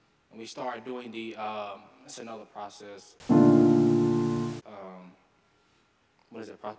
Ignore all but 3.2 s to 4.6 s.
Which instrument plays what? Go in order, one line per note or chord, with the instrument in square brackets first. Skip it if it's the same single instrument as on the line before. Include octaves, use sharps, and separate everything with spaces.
[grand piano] A#2 D3 D#3 A3 D4 F4